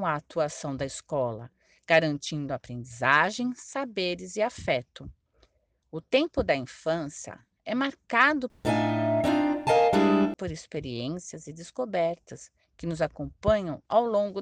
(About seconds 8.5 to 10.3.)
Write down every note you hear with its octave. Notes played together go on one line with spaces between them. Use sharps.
A2 D4 D#4 F4 E5 G#5
C4 D4 D#4 F4
A#4 D#5 F5 G#5 A5
G3 G#3 D4 E4 G#4